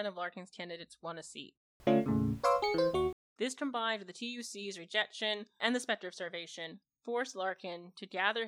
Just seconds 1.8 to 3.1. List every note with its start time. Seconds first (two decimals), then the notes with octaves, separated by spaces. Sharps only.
1.87 D3 A3 C#4 D4 F4
2.06 D#2 A2 C#3
2.44 B4 C#5 F5 C6 D6 E6
2.62 G#4 C#7
2.74 E3 C5
2.93 D#2 F#4 C#6